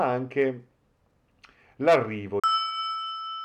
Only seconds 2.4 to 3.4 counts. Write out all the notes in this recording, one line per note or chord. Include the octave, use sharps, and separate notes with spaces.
E6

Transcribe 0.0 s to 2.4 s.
anche l'arrivo